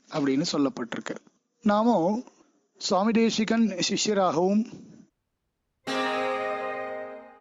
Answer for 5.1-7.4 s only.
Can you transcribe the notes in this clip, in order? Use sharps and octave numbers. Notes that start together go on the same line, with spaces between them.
G#3 A#3 C4 C5 D#5